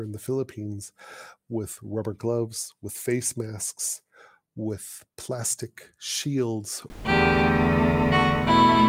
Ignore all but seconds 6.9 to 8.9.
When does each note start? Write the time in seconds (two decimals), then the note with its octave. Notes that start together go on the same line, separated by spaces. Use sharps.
7.05 E2 D3 A3 G4
8.11 F#4
8.46 B2 A3 E4